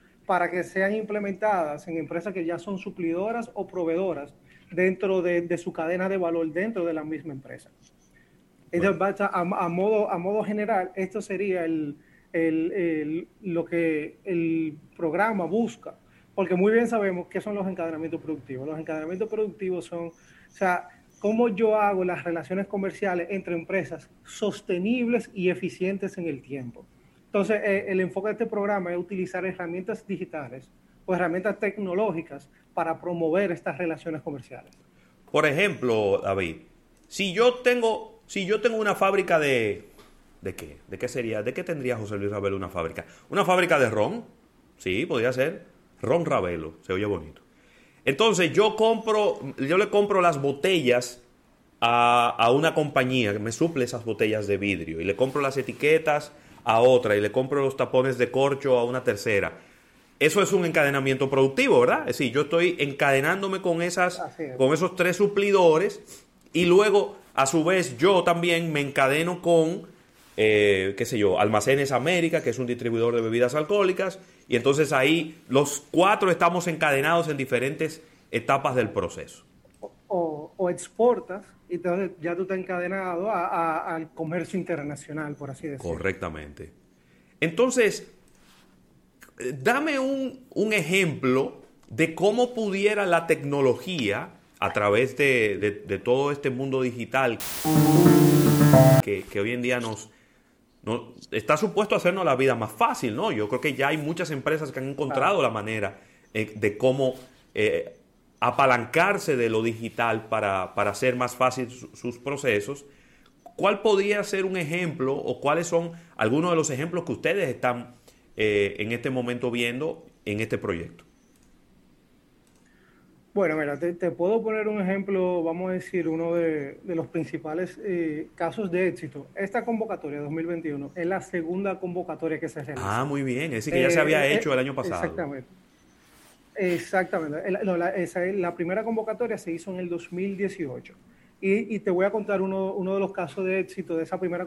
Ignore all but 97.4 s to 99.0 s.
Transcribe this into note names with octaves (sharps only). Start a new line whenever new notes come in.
D#3
D3
D#3
F3
D3
D3
D3
C3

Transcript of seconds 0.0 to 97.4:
para que sean implementadas en empresas que ya son suplidoras o proveedoras dentro de, su cadena de valor dentro de la misma empresa. a, modo, a modo general, esto sería el, lo que el programa busca porque muy bien sabemos qué son los encadenamientos productivos. Los encadenamientos productivos son, o sea, cómo yo hago las relaciones comerciales entre empresas sostenibles y eficientes en el tiempo. Entonces, eh, el enfoque de este programa es utilizar herramientas digitales o herramientas tecnológicas para promover estas relaciones comerciales. Por ejemplo, David, si yo tengo, si yo tengo una fábrica de, ¿de qué? ¿De qué sería? ¿De qué tendría José Luis Rabel una fábrica? ¿Una fábrica de ron? Sí, podría ser Ron Ravelo, se oye bonito. Entonces yo compro, yo le compro las botellas a, una compañía que me suple esas botellas de vidrio y le compro las etiquetas a otra y le compro los tapones de corcho a una tercera. Eso es un encadenamiento productivo, ¿verdad? Es decir, yo estoy encadenándome con, esas, con esos tres suplidores y luego, a su vez, yo también me encadeno con eh, qué sé yo, Almacenes América, que es un distribuidor de bebidas alcohólicas, y entonces ahí los cuatro estamos encadenados en diferentes etapas del proceso. O, exportas y entonces ya tú estás encadenado al comercio internacional, por así decirlo. Correctamente. Entonces, dame un, ejemplo de cómo pudiera la tecnología, a través de, todo este mundo digital